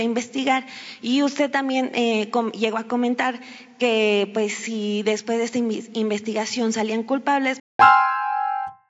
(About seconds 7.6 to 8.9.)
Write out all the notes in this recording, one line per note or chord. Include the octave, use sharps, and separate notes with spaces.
G5 G#5 C6 E6 F6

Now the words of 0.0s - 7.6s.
investigar y usted también eh, llegó a comentar que pues si después de esta investigación salían culpables,